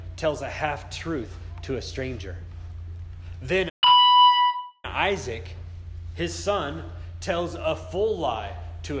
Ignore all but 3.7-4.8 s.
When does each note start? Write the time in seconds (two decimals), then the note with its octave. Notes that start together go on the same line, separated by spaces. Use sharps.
3.84 B5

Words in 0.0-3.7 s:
tells a half truth to a stranger. Then